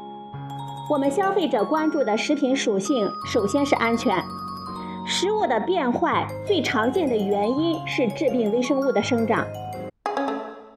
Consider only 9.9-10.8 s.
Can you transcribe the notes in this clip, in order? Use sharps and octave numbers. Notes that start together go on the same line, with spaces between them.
G#4
C#4
A3